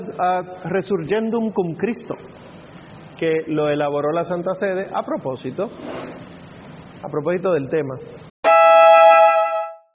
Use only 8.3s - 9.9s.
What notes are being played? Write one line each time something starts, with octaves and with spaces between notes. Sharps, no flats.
E5 G#5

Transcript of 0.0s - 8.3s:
Resurgendum cum Cristo, que lo elaboró la Santa Sede a propósito, a propósito del tema.